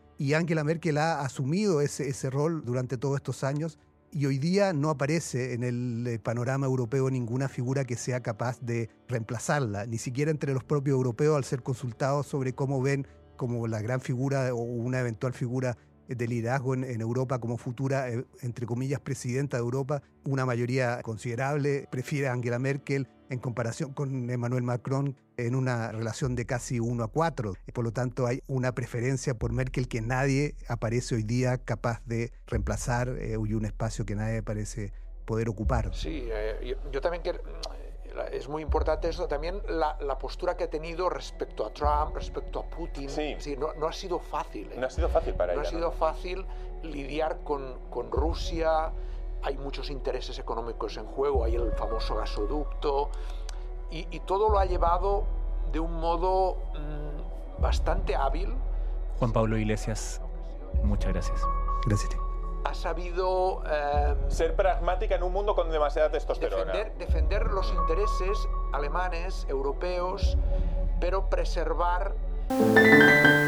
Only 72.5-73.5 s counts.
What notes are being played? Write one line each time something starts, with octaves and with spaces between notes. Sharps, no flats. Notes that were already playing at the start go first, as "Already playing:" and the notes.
Already playing: C4
A2
A3 A6
B6
D3 A6
G6
D4 B6
D3 G6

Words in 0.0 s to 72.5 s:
Y Angela Merkel ha asumido ese, ese rol durante todos estos años y hoy día no aparece en el eh, panorama europeo ninguna figura que sea capaz de reemplazarla, ni siquiera entre los propios europeos al ser consultados sobre cómo ven como la gran figura o una eventual figura de liderazgo en, Europa como futura, eh, entre comillas, presidenta de Europa, una mayoría considerable prefiere a Angela Merkel en comparación con Emmanuel Macron en una relación de casi 1 a 4. Por lo tanto, hay una preferencia por Merkel que nadie aparece hoy día capaz de reemplazar eh, y un espacio que nadie parece poder ocupar. Sí, eh, yo, también quiero es muy importante eso también la, la, postura que ha tenido respecto a Trump, respecto a Putin. Sí. no, no, ha sido fácil. ¿eh? No ha sido fácil para no ella. Ha sido fácil lidiar con, con, Rusia. Hay muchos intereses económicos en juego. Hay el famoso gasoducto. Y, y todo lo ha llevado de un modo mmm, bastante hábil. Juan Pablo Iglesias, muchas gracias. Gracias ha sabido... Em, Ser pragmática en un mundo con demasiada testosterona. Defender, defender los intereses alemanes, europeos, pero preservar